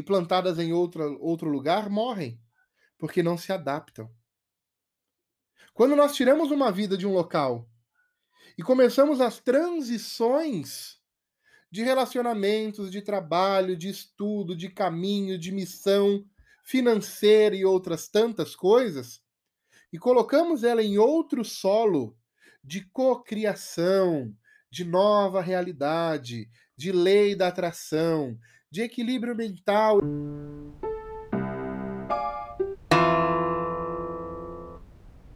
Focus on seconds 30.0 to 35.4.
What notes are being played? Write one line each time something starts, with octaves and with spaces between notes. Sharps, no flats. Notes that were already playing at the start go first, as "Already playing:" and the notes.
D3
A4
C2
D5 F5 G#5 D6
G4
F2 E3 F4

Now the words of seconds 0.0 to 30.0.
plantadas em outra, outro lugar, morrem, porque não se adaptam. Quando nós tiramos uma vida de um local e começamos as transições de relacionamentos, de trabalho, de estudo, de caminho, de missão financeira e outras tantas coisas, e colocamos ela em outro solo de cocriação, de nova realidade, de lei da atração, de equilíbrio mental,